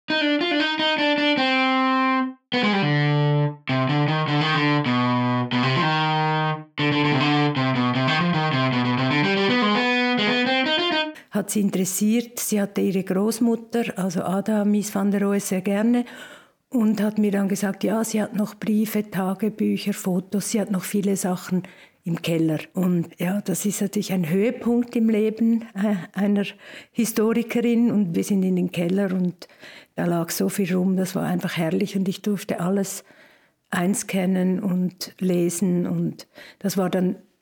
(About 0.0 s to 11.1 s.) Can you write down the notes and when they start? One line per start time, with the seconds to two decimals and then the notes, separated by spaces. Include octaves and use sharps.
0.10 D#4
0.21 D4
0.41 F4
0.51 D4
0.60 D#4
0.79 D#4
0.98 D4
1.18 D4
1.37 C4
2.54 B3
2.63 G#3
2.73 G3
2.82 D3
3.69 C3
3.89 D3
4.08 D#3
4.28 D3
4.41 D#3
4.55 D3
4.86 B2
5.53 B2
5.63 C3
5.76 F3
5.82 D#3
6.79 D3
6.92 D3
7.05 D3
7.13 C3
7.20 D3
7.56 C3
7.75 B2
7.95 C3
8.08 D#3
8.21 F3
8.34 D#3
8.53 C3
8.73 B2
8.85 B2
8.98 C3
9.11 D3
9.24 G3
9.37 G3
9.50 B3
9.62 G#3
9.75 B3
10.19 G#3
10.27 B3
10.46 C4
10.66 D#4
10.79 F4
10.92 D#4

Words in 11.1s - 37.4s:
hat sie interessiert. Sie hatte ihre Großmutter, also Ada Mies van der Rohe, sehr gerne und hat mir dann gesagt, ja, sie hat noch Briefe, Tagebücher, Fotos, sie hat noch viele Sachen im Keller. Und ja, das ist natürlich ein Höhepunkt im Leben äh, einer Historikerin und wir sind in den Keller und da lag so viel rum, das war einfach herrlich und ich durfte alles einscannen und lesen und das war dann